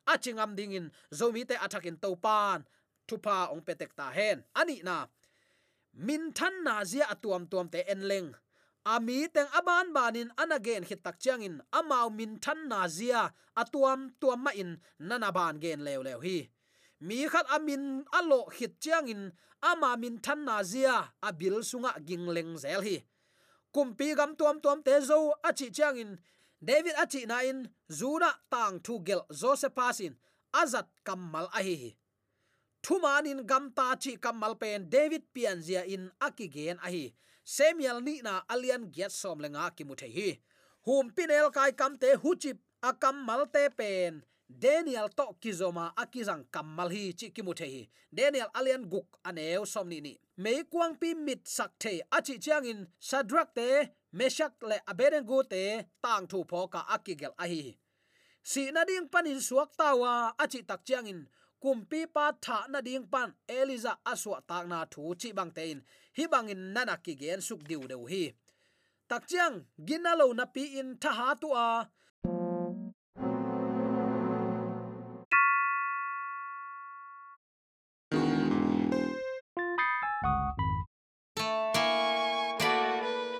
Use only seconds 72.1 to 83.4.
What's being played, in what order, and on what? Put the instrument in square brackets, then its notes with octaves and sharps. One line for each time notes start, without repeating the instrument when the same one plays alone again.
[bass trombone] F3 [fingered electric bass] F#3 G#3 A#3
[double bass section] A#2 F3 F#3 A3 B3 C4
[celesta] C#6 F6 A6 B6 D#7 E7
[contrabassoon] E1 [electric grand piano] D#3 G#3 F#4
[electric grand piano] G#2
C5
[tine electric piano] F4 A6
B5 D#6 G6 A6 C7 C#7
G#5 E6 A6
G1 C#2 F#5 C#6 D#6
G#1 F2 B5
[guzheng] A3 A4
[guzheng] A#3 E4 [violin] G#5 C#6
[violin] A3 F#4 [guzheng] A#3 D5 B5
[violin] B4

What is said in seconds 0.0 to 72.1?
Achingam dingin zo mi te athakin to pan thupa ong petek ta hen. Ani na. Min than na zia atuam tuam te en leng ami teng aban banin anagen hit tak chiangin amau min than na zia atuam tuam ma in nana ban gen lew lew hi mi khat amin alo hit chiangin ama min than na zia abil sunga gingleng zel hi. Kumpi gam tuam tuam te zo achi chiangin david achi na in zuna tang thu gel joseph pasin azat kamal a hi thumanin gamta chi kamal pen, david pian zia in akigen a hi. Samuel ni na alian get som lenga ki mu the hi. Hum pinel kai kam te huchip akam malte pen daniel to kizoma akizang kamal hi chi ki hi. Daniel alian guk aneu somni ni mei kwang pi mit sak the achi chiang in sadrak te meshak le abednego te tang thu pho ka akigel a hi. Si na ding panin suak tawa achi tak chiang in. Kumpi pa tha na ding pan eliza aswa tak na thu chi bang tein hi bangin nana ki gen suk diu deu hi. Tak chiang ginalo na pi in tha ha tu a